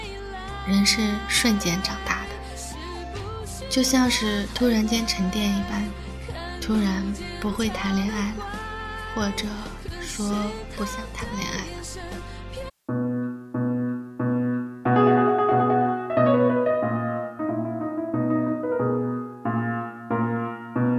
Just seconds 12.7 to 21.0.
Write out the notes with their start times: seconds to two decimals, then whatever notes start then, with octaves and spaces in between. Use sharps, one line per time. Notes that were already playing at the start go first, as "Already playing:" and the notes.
12.89 B2
13.54 B2
14.20 B2
14.85 B2 F#4
14.96 G#4
15.07 F#4
15.17 G#4
15.27 F#4
15.38 G#4
15.49 B2 F#4
15.60 G#4
15.70 F#4
16.10 E5
16.17 B2 D#5
16.26 C#5
16.34 B4
16.50 B4
16.66 D#5
16.82 A#2
17.39 D#4
17.48 A#2 E4
17.65 E4
17.81 D#4
17.97 E4
18.13 B2 D#4
18.30 D#4
18.46 D#4
18.63 B4
18.71 A#4
18.79 B2 G#4
19.45 A#2
20.10 A#2 A#4
20.76 B2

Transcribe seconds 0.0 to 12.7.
人是瞬间长大的，就像是突然间沉淀一般，突然不会谈恋爱了，或者说不想谈恋爱。